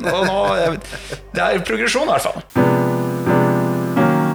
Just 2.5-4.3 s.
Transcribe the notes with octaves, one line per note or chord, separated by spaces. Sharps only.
C3 F3 G#3 B3 D4
C3 F3 G#3 B3 D4
D#3 F#3 A#3 C#4